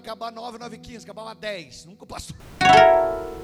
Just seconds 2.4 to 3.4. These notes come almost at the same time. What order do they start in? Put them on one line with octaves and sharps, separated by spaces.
F#4 C#5 E4 A4 A#4